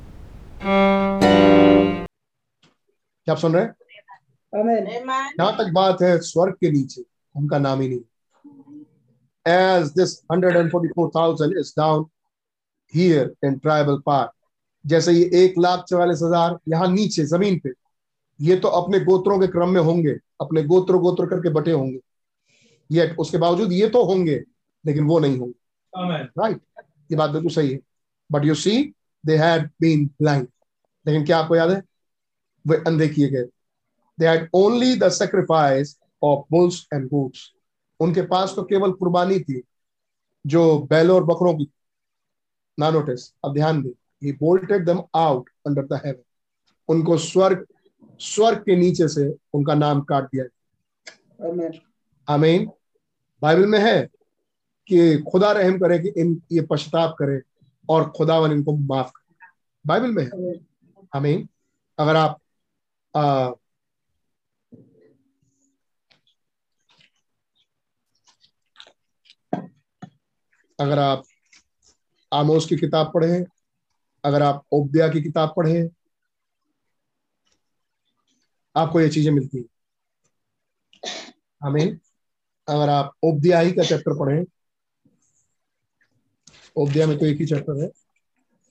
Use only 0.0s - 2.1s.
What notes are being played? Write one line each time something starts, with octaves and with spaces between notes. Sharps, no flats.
G3
G2 F3 G3 D4 F#4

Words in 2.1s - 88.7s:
क्या आप सुन रहे हैं. जहाँ तक बात है स्वर्ग के नीचे उनका नाम ही नहीं। As this 144,000 is down here in tribal part जैसे ये एक लाख चवालीस हज़ार यहाँ नीचे ज़मीन पे ये तो अपने गोत्रों के क्रम में होंगे अपने गोत्र गोत्र करके बटे होंगे। ये उसके बावजूद ये तो होंगे लेकिन वो नहीं होंगे। Amen. राइट ये बात बिल्कुल सही है। But you see they had been blind लेकिन क्या आपको याद है? वे अंधे किए गए। They had only the sacrifice of bulls and goats उनके पास तो केवल कुर्बानी थी जो बैलों और बकरों की ना नोटिस अब ध्यान दे he blotted them out under the heaven उनको स्वर्ग स्वर्ग के नीचे से उनका नाम काट दिया. आमीन बाइबल में है कि खुदा रहम करे कि इन ये पश्चाताप करे और खुदावन इनको माफ़ करे। बाइबल में है। आमीन अगर आप आ, अगर आप आमोस की किताब पढ़ें अगर आप ओब्दिया की किताब पढ़ें आपको ये चीज़ें मिलती हैं। आमीन। अगर आप ओब्दिया ही का चैप्टर पढ़ें ओब्दिया में तो एक ही चैप्टर है।